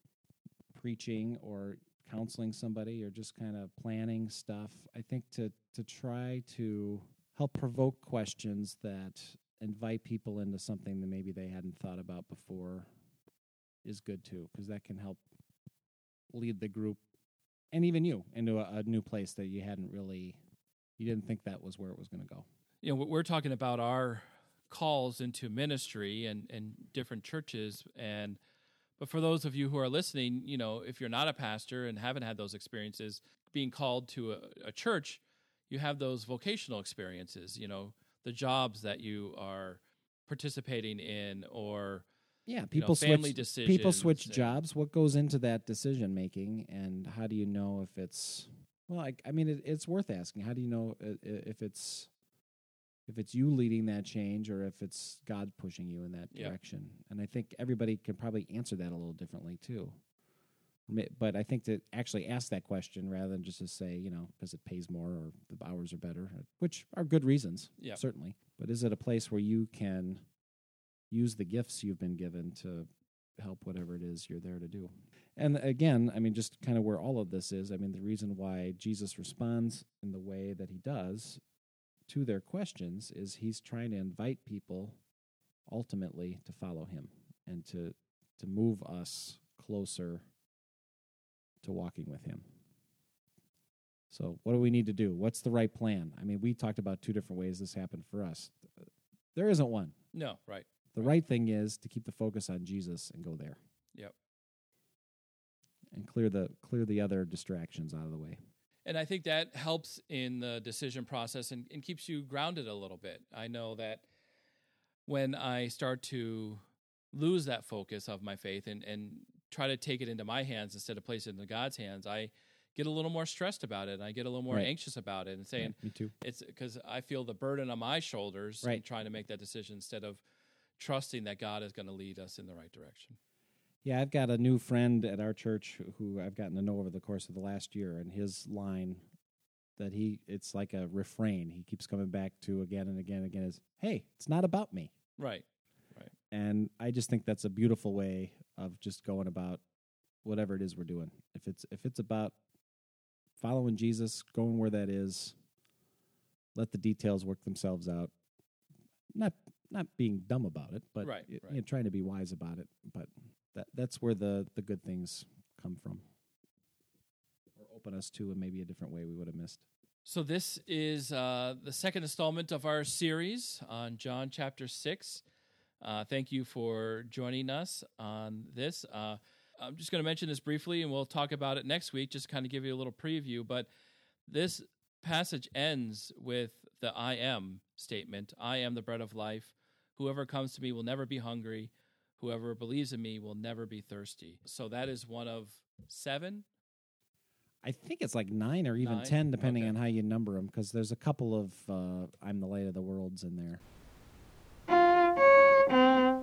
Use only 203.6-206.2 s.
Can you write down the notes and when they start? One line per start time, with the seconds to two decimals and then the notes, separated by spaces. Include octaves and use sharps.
204.69 F4
205.18 C#5
205.70 C4